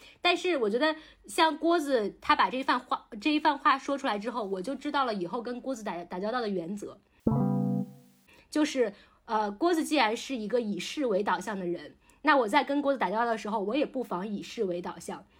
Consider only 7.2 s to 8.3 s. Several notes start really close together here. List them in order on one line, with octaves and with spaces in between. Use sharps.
A3 C#3 B3 G3